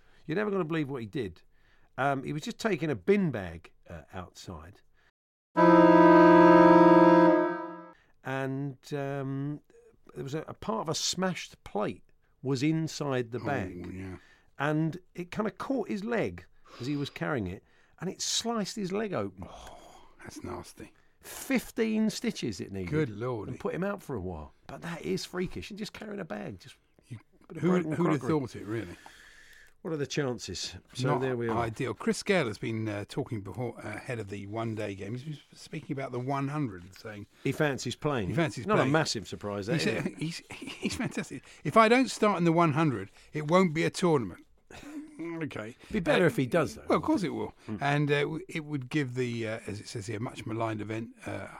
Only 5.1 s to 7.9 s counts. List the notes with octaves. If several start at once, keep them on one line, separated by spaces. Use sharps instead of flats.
F3 D#4 E4